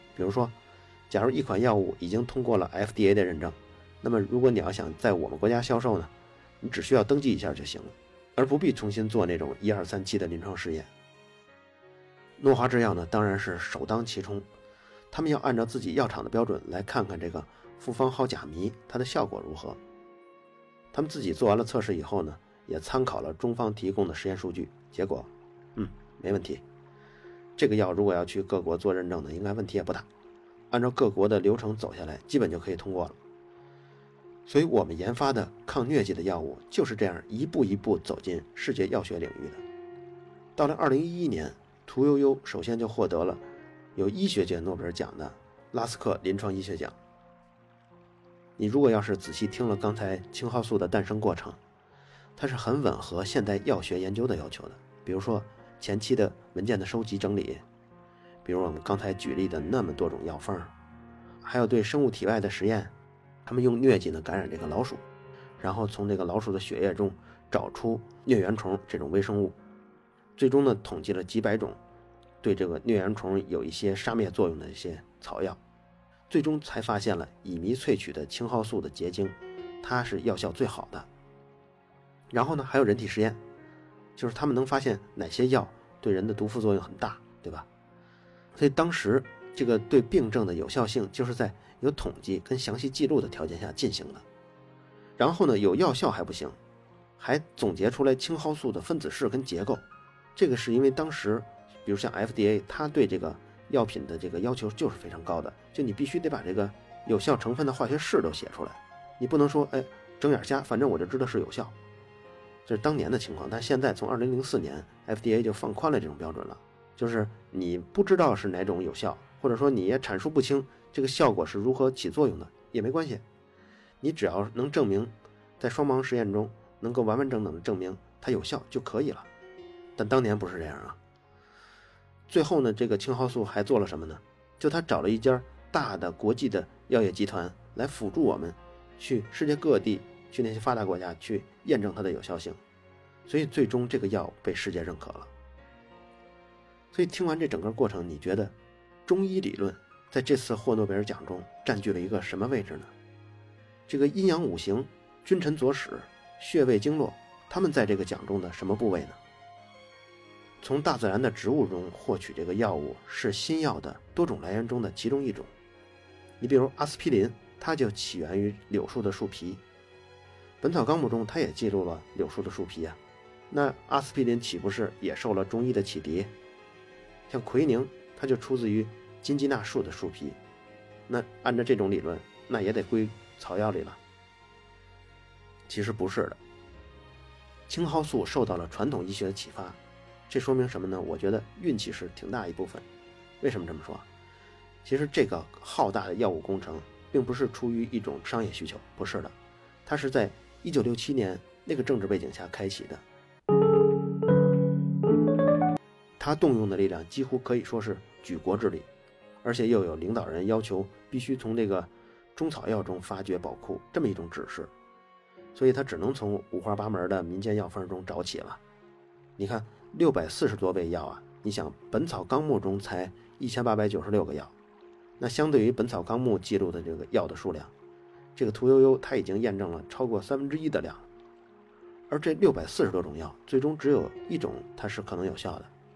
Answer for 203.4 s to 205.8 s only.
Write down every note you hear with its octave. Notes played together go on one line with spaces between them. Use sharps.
D3 F#3 C#4 G#4
A4
G#4
A4
D3 F#3 C#4 B4
G#4
E3 A3 D4 A4
C#5
C#5
D5
F#5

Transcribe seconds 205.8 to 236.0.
它动用的力量几乎可以说是举国之力，而且又有领导人要求必须从这个中草药中发掘宝库这么一种指示。所以他只能从五花八门的民间药方中找起了。你看，六百四十多味药啊！你想，《本草纲目》中才一千八百九十六个药，那相对于《本草纲目》记录的这个药的数量，这个屠呦呦他已经验证了超过三分之一的量。而这六百四十多种药，最终只有一种它是可能有效的，